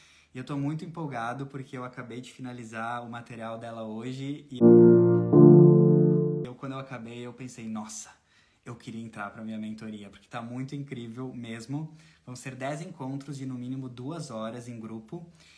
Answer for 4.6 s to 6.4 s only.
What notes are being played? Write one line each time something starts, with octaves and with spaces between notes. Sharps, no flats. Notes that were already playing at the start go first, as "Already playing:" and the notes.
Already playing: A#2 F3 A#3 D4
D3 F3 A3